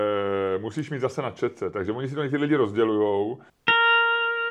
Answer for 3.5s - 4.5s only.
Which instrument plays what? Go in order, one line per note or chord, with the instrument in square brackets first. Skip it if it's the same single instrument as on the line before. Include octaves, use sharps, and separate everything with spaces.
[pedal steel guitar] A#4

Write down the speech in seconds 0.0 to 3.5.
e, musíš mít zase na četce, takže oni si to ty lidi rozdělují,